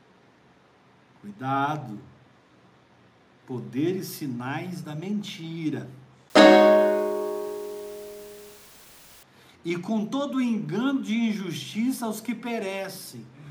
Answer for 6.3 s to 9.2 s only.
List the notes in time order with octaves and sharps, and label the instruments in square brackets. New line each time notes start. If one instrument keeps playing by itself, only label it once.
[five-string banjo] G#3 D#4 F#4 G#4 C#5